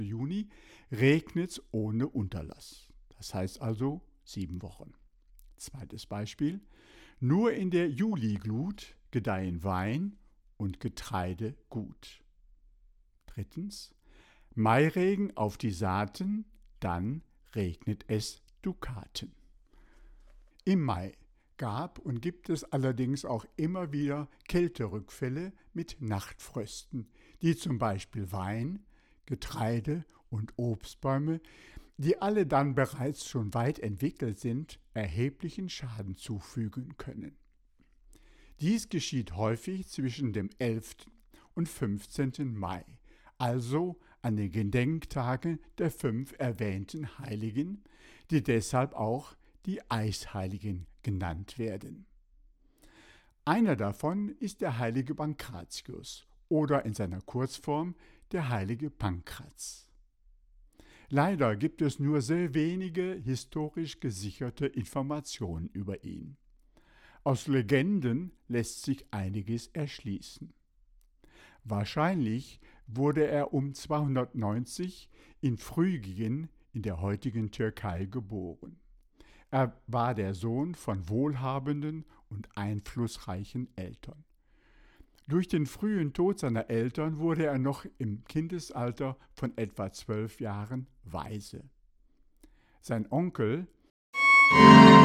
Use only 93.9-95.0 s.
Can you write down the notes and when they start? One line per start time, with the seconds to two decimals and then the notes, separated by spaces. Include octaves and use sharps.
94.15 C#6
94.53 F2 D3 G3 A3 A#5 C6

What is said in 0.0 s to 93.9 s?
Juni, regnet's ohne Unterlass. Das heißt also sieben Wochen. Zweites Beispiel. Nur in der Juliglut gedeihen Wein und Getreide gut. Drittens. Mairegen auf die Saaten, dann regnet es Dukaten. Im Mai gab und gibt es allerdings auch immer wieder Kälterückfälle mit Nachtfrösten, die zum Beispiel Wein, Getreide und Obstbäume, die alle dann bereits schon weit entwickelt sind, erheblichen Schaden zufügen können. Dies geschieht häufig zwischen dem 11. und 15. Mai, also an den Gedenktagen der fünf erwähnten Heiligen, die deshalb auch die Eisheiligen genannt werden. Einer davon ist der heilige Pankratius oder in seiner Kurzform der heilige Pankraz. Leider gibt es nur sehr wenige historisch gesicherte Informationen über ihn. Aus Legenden lässt sich einiges erschließen. Wahrscheinlich wurde er um 290 in Phrygien in der heutigen Türkei geboren. Er war der Sohn von wohlhabenden und einflussreichen Eltern. Durch den frühen Tod seiner Eltern wurde er noch im Kindesalter von etwa zwölf Jahren Waise. Sein Onkel,